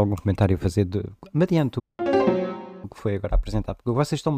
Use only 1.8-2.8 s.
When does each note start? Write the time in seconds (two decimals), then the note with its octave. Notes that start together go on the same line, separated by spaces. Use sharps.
1.99 F4
2.06 C#4
2.13 G4
2.20 C5
2.27 F#3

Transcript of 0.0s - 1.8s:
algum comentário a fazer, de, mediante